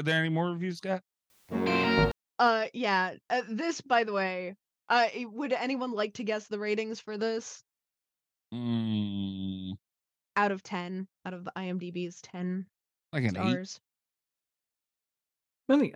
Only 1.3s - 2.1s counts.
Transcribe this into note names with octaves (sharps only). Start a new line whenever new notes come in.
F#2 F#3 G#3 A#3
B1 F4 C5 D7
F#3 A#3 A#4
G#1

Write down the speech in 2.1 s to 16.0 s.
Uh, yeah. Uh, this, by the way, uh, would anyone like to guess the ratings for this? Mm, Out of ten, out of the IMDb's ten like an eight. I think